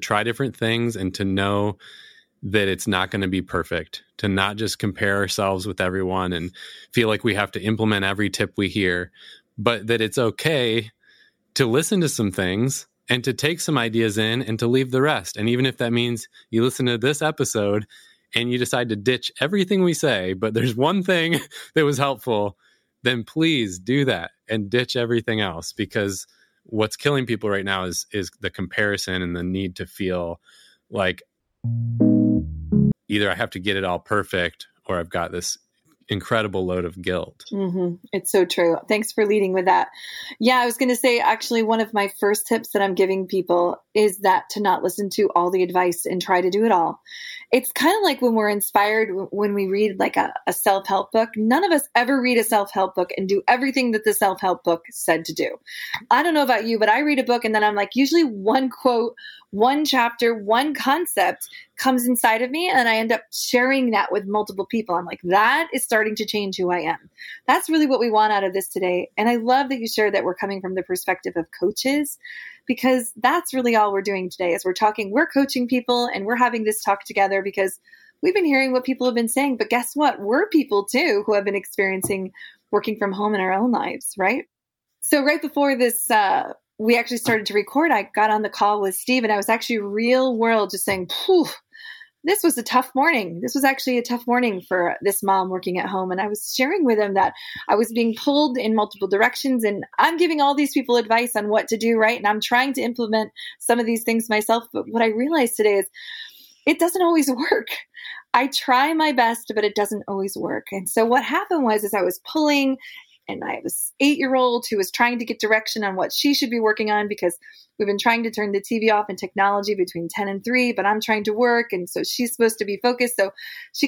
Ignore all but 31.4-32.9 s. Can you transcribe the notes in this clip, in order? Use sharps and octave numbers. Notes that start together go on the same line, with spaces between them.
A#2
G#3 B3 D#4
D#2
C#3 F3 G#3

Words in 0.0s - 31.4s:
try different things, and to know that it's not going to be perfect, to not just compare ourselves with everyone and feel like we have to implement every tip we hear, but that it's okay to listen to some things and to take some ideas in and to leave the rest. And even if that means you listen to this episode and you decide to ditch everything we say, but there's one thing that was helpful, then please do that and ditch everything else because what's killing people right now is is the comparison and the need to feel like